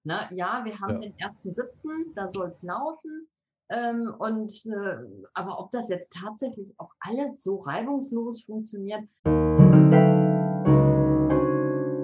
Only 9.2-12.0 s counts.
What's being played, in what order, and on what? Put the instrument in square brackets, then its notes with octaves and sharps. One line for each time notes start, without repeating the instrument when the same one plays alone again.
[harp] D#2
D3 E3 F#3 G#3
D3 C4 D#4 E6 F6
A4 B4 E5 F5 G5 B5
C#2 G#3 D#4 F#4 C#5
C#4 D4 F#4 C5 G#5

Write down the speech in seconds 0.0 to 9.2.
Ne? Ja, wir haben ja. den ersten siebten, da soll es laufen. Ähm, und äh, aber ob das jetzt tatsächlich auch alles so reibungslos funktioniert,